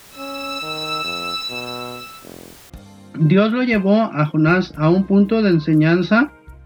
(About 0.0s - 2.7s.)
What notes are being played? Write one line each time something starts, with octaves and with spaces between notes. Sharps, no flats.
C#4 E6
D#3
F2
B2
F1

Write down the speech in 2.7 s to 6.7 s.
Dios lo llevó a Jonás a un punto de enseñanza